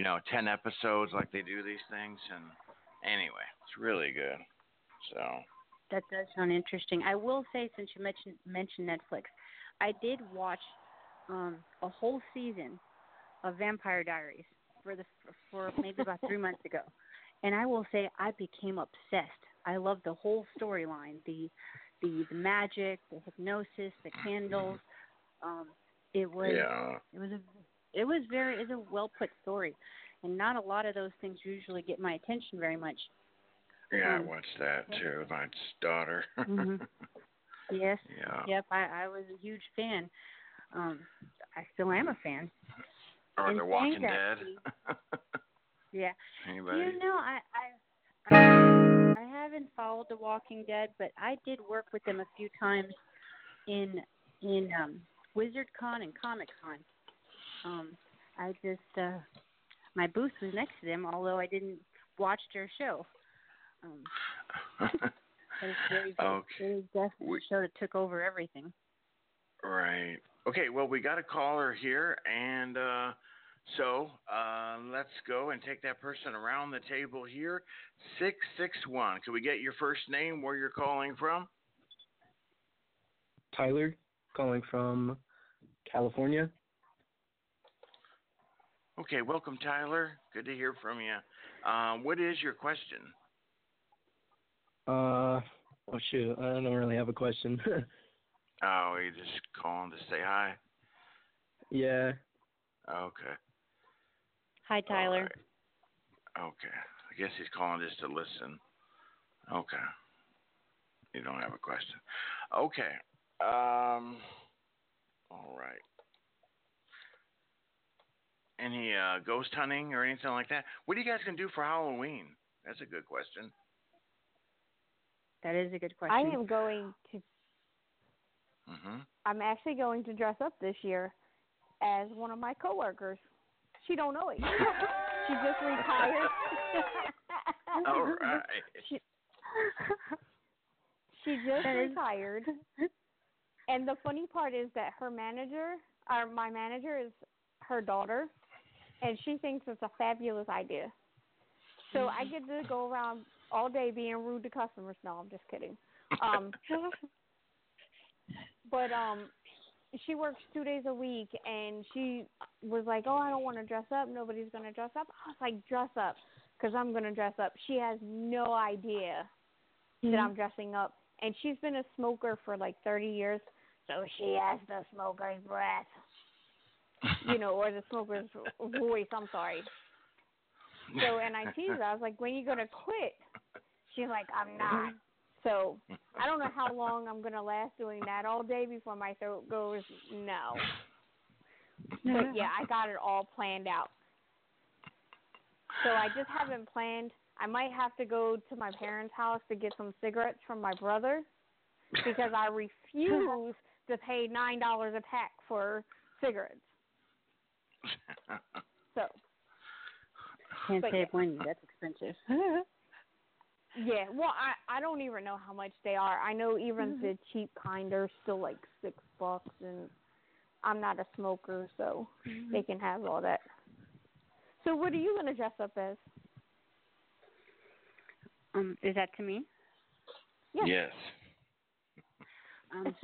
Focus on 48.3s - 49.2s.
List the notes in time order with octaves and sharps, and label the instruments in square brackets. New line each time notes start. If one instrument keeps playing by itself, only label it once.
[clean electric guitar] D#3 G#3 C#4 G#4 D#5